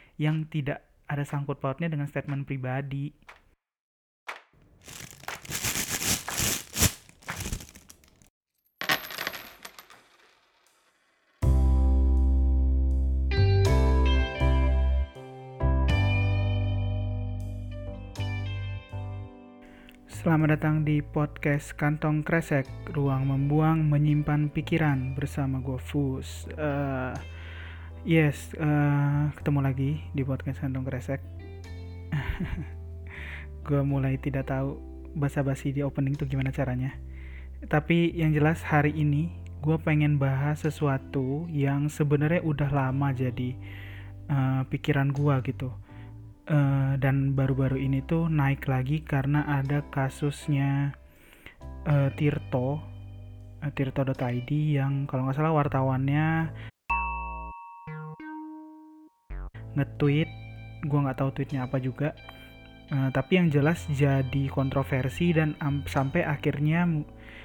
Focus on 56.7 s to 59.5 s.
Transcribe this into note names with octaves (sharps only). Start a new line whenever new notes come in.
A#1 A#5 C#6 E7
D#3
D#4
F#1